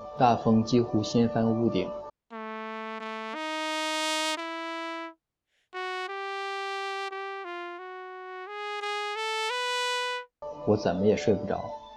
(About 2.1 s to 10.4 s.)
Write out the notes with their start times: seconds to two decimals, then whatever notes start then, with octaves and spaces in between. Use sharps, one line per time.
2.32 A3
3.00 A3
3.35 D#4
4.37 E4
5.74 F#4
6.08 G4
7.11 G4
7.45 F4
7.79 F#4
8.47 G#4
8.81 G#4
9.16 A4
9.50 B4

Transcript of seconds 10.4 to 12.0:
我怎么也睡不着。